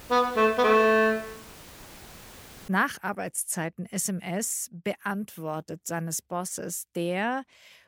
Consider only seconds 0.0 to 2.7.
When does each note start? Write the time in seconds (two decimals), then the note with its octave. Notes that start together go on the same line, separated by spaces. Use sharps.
0.11 B3
0.37 A3
0.58 B3
0.64 A3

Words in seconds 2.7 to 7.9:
nach Arbeitszeiten SMS beantwortet seines Bosses, der